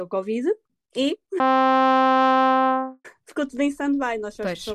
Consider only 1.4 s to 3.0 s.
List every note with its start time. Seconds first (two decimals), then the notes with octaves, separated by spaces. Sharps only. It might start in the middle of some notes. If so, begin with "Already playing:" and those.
Already playing: C4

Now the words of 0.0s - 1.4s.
o Covid e